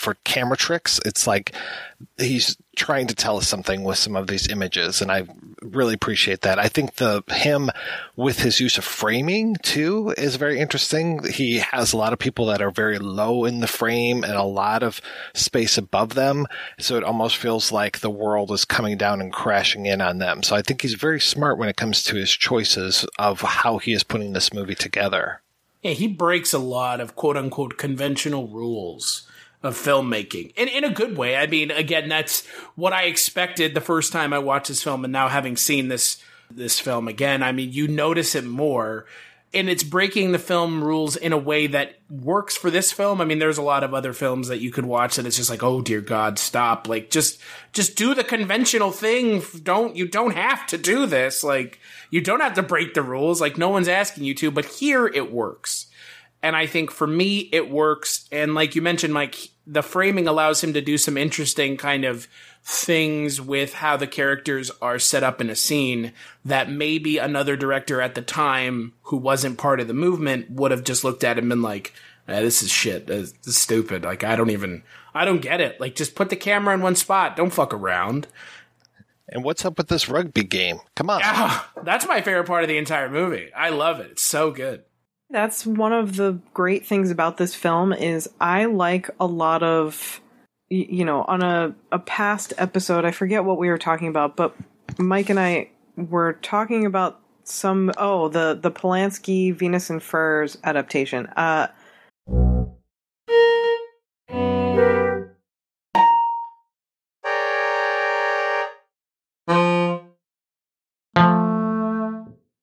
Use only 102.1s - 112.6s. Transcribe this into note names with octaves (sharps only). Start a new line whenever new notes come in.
B1
A#4
F#2 B3
G4 A#4 B4
A#5
G#4 A#4 C#5 D5 G5 A#5
F3
F3 A3